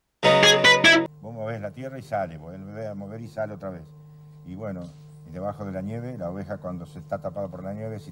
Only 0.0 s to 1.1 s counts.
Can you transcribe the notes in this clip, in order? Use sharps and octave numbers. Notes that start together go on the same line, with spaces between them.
C#3 F#3 B3 D#4
G#4
B4
E4